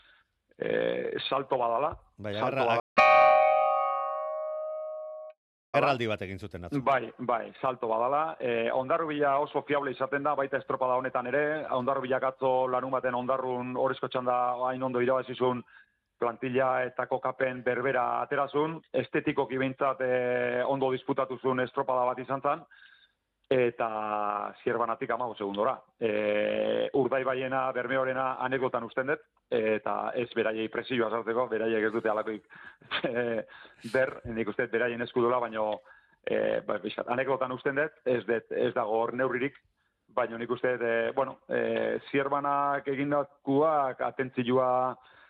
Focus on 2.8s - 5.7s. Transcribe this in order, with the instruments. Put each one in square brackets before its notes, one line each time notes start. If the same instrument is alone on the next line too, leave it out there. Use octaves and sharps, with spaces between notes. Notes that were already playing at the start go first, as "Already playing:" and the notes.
[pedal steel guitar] C#5 D#5 F#5 G5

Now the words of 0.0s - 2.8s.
e, salto badala. bai, salto agerra, badala.